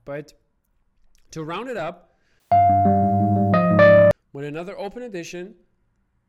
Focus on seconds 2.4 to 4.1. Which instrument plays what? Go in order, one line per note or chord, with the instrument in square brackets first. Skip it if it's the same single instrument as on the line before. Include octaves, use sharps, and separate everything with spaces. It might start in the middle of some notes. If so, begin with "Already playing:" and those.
[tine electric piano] G2 F5
G2
G3
G#2
G#2
G3
F3 D#5
G#2
D5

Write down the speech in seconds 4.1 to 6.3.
with another open edition